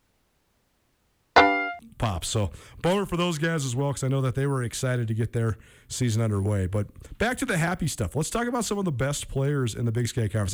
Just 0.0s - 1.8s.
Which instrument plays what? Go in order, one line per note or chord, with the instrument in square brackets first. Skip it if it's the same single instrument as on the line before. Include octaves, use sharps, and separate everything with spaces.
[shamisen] D4 G4 B4 [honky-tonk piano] F5